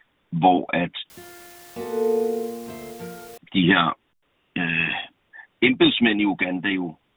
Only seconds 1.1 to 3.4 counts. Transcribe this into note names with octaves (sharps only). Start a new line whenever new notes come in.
F4
A#2 B3 F#4 A4
D2 C5 E5
F3 A#4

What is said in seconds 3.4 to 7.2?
de her øh, embedsmænd i Uganda jo